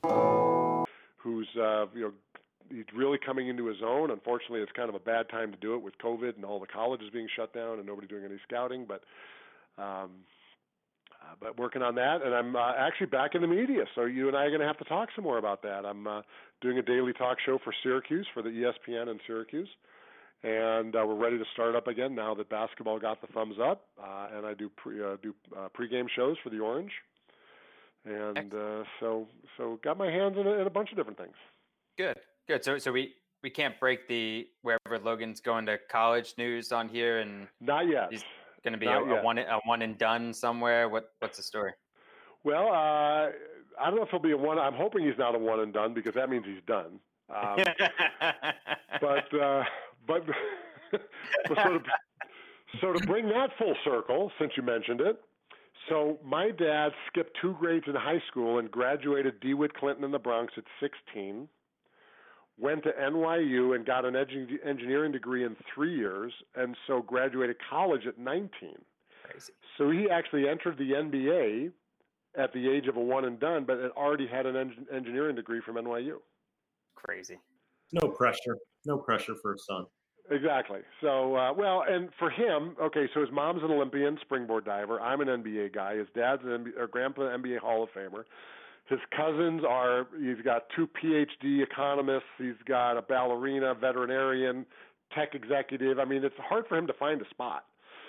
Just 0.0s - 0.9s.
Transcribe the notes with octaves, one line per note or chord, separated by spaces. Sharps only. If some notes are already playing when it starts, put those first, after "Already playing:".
E3
A2
B2